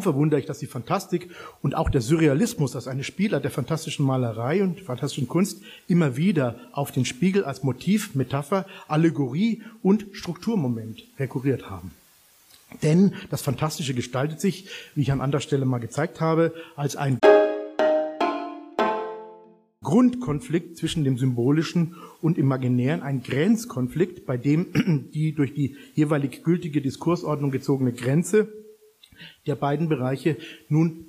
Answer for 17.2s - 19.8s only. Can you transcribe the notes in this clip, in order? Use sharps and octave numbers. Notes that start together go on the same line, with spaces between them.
D#4 G#4 C#5
D#3
D4 E4 F4
F3 A3